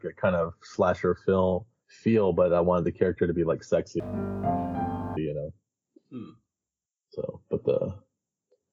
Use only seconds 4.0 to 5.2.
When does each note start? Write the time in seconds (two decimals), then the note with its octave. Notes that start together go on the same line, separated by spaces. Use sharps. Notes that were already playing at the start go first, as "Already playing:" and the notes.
Already playing: G1 D#5
4.13 G3
4.43 F2 F5
4.74 G1 G5